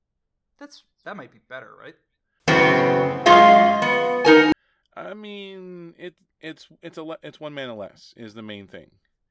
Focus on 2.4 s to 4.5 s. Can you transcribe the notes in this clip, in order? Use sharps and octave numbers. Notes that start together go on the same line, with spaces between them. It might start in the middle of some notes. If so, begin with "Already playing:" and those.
F#2 A2 C#3 F#3 B3 C4
F#2 G#3 F4 G#4 D#5 F5
B3
D#4 A#4 G#5